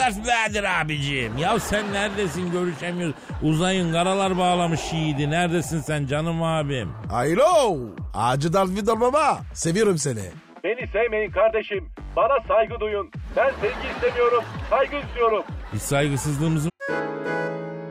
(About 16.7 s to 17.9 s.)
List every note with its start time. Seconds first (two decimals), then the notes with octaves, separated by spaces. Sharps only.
16.81 C#5
16.88 D#3 A3 C#4 E4 G#4 B4
17.25 E3 A3 D#4 G#4 B4 C#5